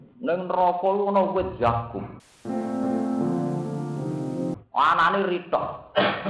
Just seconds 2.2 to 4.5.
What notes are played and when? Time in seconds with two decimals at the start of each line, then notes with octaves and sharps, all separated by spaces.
2.45 A#2 A3 C4
2.83 A#2 A3 C4
3.21 D3 F3 A#3
3.58 D3 F3 A#3
3.96 C3 F3 C4 D#4
4.34 C3 F3 C4 D#4